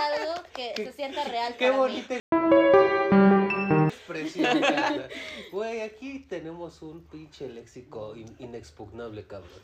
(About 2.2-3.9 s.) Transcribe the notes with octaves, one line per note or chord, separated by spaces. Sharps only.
E4
C#5
G4
G3
G4
E7
D#3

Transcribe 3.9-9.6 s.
expresión. Güey, aquí tenemos un pinche léxico in- inexpugnable, cabrón.